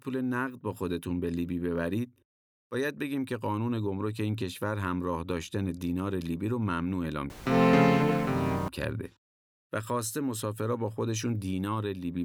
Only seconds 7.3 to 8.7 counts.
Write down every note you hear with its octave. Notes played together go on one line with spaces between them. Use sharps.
C3 F3 A3 C4 F4 A4
C#3
D3
F#2 C3 D#3 G3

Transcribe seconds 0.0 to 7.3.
پول نقد با خودتون به لیبی ببرید، باید بگیم که قانون گمرک این کشور همراه داشتن دینار لیبی رو ممنوع اعلام